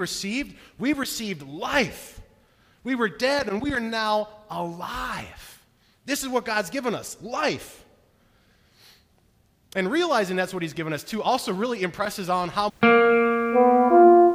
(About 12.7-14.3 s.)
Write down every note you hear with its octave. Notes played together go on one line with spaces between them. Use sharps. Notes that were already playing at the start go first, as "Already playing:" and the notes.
A#3
B3
F4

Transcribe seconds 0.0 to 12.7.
received? We've received life. We were dead and we are now alive. This is what God's given us life. And realizing that's what He's given us too also really impresses on how